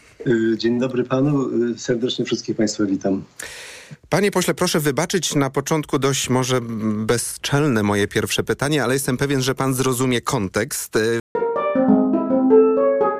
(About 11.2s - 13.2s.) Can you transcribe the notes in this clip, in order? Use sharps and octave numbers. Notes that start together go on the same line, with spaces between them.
A#4
D5
C4
G#3
E4
C4
A4
C#5
G#4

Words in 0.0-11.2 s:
Dzień dobry panu. Serdecznie wszystkich państwa witam. Panie pośle, proszę wybaczyć na początku dość może bezczelne moje pierwsze pytanie, ale jestem pewien, że pan zrozumie kontekst.